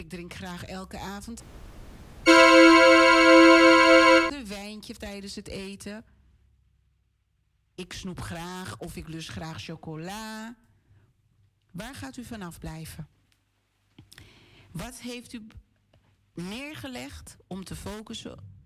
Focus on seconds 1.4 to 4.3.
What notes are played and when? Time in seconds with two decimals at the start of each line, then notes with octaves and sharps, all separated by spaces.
2.25 E4 C5 F6 C#7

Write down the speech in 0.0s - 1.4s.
ik drink graag elke avond